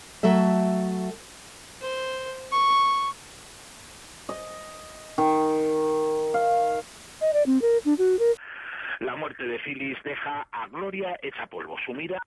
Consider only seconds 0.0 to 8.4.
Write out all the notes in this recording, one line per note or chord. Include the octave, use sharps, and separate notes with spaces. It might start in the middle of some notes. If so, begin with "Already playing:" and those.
F#3 A3 A4 E5
C5
C#6
D#5
D#3
F5
D#5
D5
C4
A#4
D4
F#4
A#4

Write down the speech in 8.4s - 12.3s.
La muerte de Phyllis deja a Gloria hecha polvo, sumida